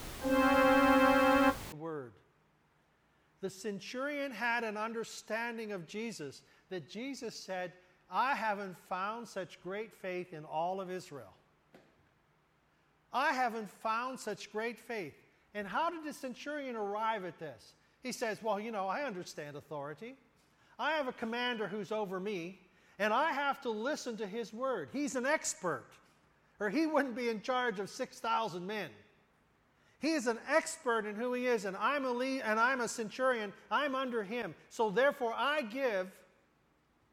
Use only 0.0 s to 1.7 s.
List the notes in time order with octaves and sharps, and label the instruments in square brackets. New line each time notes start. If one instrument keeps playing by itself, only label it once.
[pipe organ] C4 C#4 C5